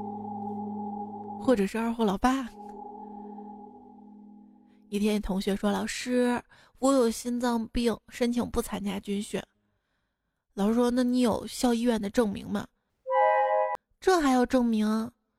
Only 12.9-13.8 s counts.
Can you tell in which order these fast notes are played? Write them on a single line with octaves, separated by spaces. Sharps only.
C5 B5 G#5 D#5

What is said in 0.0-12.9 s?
或者是二货老爸。一天，同学说：“老师，我有心脏病，申请不参加军训。”老师说：“那你有校医院的证明吗？”